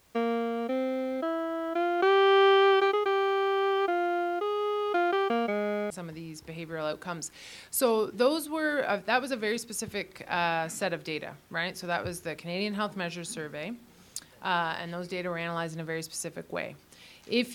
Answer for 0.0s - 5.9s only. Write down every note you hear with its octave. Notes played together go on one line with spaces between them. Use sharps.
A#3
C4
E4
F4
G4
G4
G#4
G4
F4
G#4
F4
G4
A#3
G#3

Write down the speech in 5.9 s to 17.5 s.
some of these behavioral outcomes. So those were uh, that was a very specific uh, set of data, right? So that was the Canadian Health Measures Survey, uh, and those data were analyzed in a very specific way. If